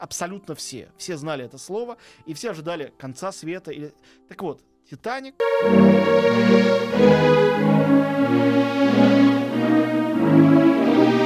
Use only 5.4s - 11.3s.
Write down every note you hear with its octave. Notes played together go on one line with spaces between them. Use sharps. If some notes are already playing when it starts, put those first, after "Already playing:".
Already playing: A#4 C#5
G2 E3 G3 A#3
A#2 G3 A#3
E2 D#3 G#3 B3 G#4 B4
G#2 D#3 G#3 C#4
A#2 A#3
A#2 G#3 B3
B2 A#3 D#4
G#2 D#3 A#3 C#4 E4
B2 A#3 D#4 G4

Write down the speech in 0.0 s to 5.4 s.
абсолютно все. Все знали это слово, и все ожидали конца света. Или... Так вот, «Титаник»